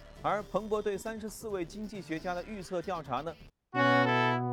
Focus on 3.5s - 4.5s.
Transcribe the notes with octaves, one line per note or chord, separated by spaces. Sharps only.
B2 B3 C#4 F#4
E4 A4